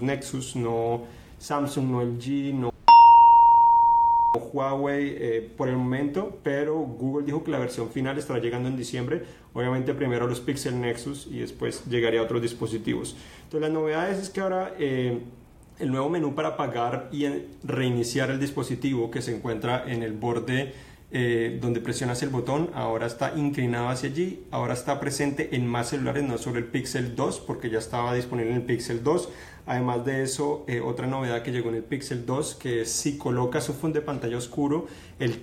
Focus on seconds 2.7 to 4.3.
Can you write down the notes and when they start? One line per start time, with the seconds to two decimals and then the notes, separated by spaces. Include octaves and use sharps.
2.88 A#5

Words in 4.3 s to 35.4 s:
Huawei eh, por el momento, pero Google dijo que la versión final estará llegando en diciembre. Obviamente primero los Pixel Nexus y después llegaría a otros dispositivos. Entonces las novedades es que ahora eh, el nuevo menú para apagar y reiniciar el dispositivo que se encuentra en el borde eh, donde presionas el botón, ahora está inclinado hacia allí, ahora está presente en más celulares, no solo el Pixel 2, porque ya estaba disponible en el Pixel 2. Además de eso, eh, otra novedad que llegó en el Pixel 2, que si colocas su fondo de pantalla oscuro, el